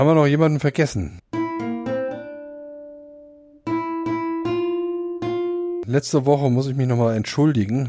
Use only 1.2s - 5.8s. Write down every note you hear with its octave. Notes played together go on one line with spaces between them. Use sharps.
E4
A#3
C4
D4
E4
E4
F4
F4